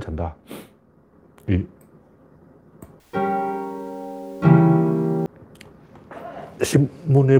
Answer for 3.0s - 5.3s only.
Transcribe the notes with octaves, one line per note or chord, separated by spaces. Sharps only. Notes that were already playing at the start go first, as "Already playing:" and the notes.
G3 C#4 G4 A#4
C#3 E3 G3 A#3 C#4